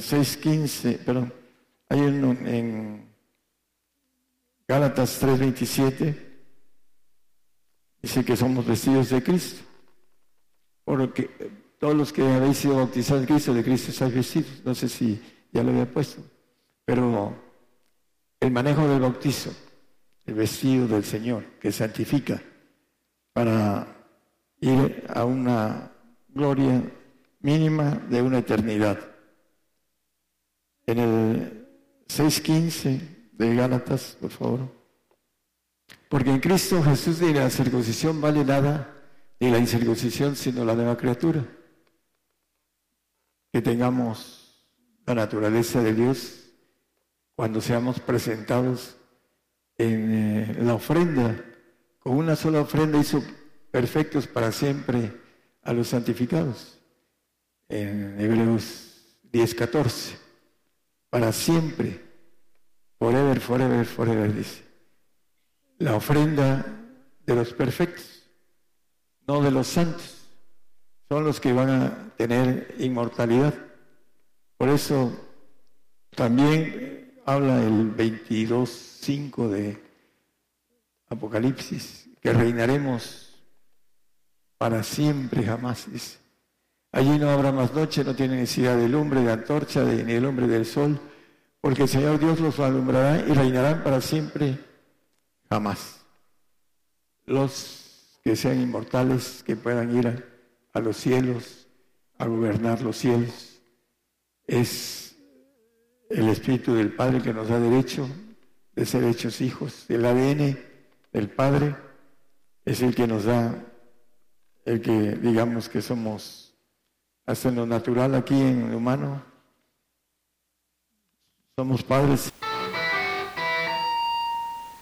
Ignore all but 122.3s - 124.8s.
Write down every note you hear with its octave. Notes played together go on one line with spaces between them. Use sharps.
B1 A4
E4 B4
G4 F#5
E4 B4
A#5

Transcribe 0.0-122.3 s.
6.15, perdón, hay uno en Gálatas 3.27, dice que somos vestidos de Cristo. Porque todos los que habéis sido bautizados en Cristo, de Cristo estáis vestidos. No sé si ya lo había puesto. Pero el manejo del bautizo, el vestido del Señor, que santifica para ir a una gloria mínima de una eternidad. En el 6.15 de Gálatas, por favor. Porque en Cristo Jesús ni la circuncisión vale nada, ni la incircuncisión, sino la nueva criatura. Que tengamos la naturaleza de Dios cuando seamos presentados en eh, la ofrenda. Con una sola ofrenda hizo perfectos para siempre a los santificados en Hebreos 10, 14. Para siempre, forever, forever, forever, dice. La ofrenda de los perfectos, no de los santos. Son los que van a tener inmortalidad. Por eso también habla el 22.5 de Apocalipsis, que reinaremos para siempre jamás. Allí no habrá más noche, no tiene necesidad de lumbre, de antorcha, ni de lumbre del sol, porque el Señor Dios los alumbrará y reinarán para siempre, jamás. Los que sean inmortales, que puedan ir a, los cielos, a gobernar los cielos, es el Espíritu del Padre que nos da derecho de ser hechos hijos. El ADN del Padre es el que nos da, el que digamos que somos hasta lo natural aquí en lo humano. Somos padres